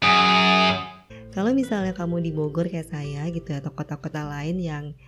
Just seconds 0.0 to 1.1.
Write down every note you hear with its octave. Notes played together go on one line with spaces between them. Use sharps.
F#2 G#4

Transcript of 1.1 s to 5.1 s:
kalau misalnya kamu di Bogor kayak saya gitu ya, atau kota-kota lain yang